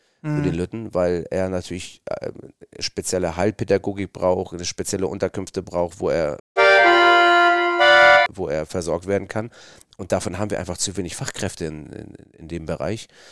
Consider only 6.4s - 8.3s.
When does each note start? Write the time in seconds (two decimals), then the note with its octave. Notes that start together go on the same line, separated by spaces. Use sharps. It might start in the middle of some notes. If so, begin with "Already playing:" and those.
6.58 G4 A#4 D5 F5 G5
6.85 F4 B5
7.80 D5 F5 F#5 B5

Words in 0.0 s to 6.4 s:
für den Lütten, weil er natürlich ähm, spezielle Heilpädagogik braucht, spezielle Unterkünfte braucht, wo er,